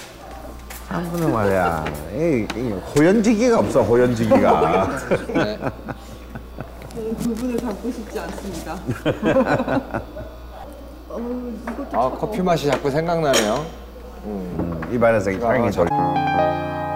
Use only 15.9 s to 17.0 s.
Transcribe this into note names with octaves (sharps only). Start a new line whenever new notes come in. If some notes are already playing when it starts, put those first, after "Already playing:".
Already playing: D3 G#5
F2
F2 G5
G5
F2 D#5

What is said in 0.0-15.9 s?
한 분은 말이야. 이, 이 호연지기가 없어 호연지기가. 저는 그분을 닮고 싶지 않습니다. 어, 이것도 아 커피 맛이 자꾸 생각나네요 음. 입안에서 아, 향이 자꾸